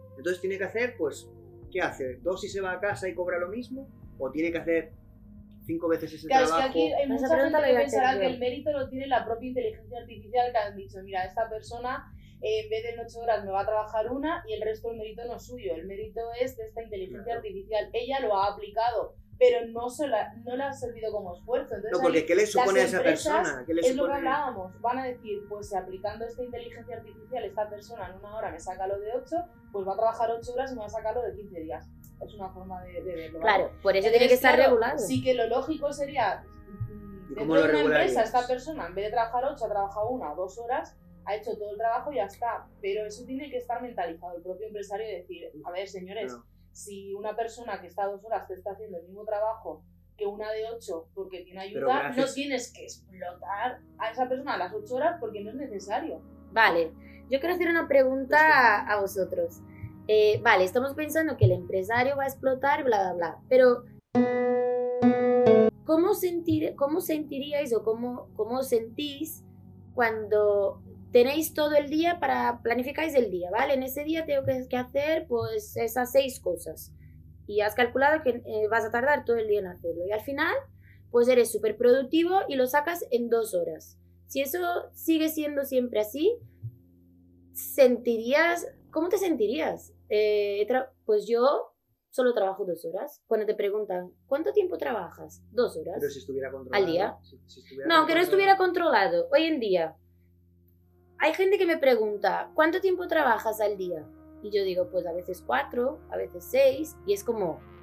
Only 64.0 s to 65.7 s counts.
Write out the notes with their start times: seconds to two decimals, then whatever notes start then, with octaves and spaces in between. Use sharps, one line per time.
64.15 B3
65.02 B3
65.46 A3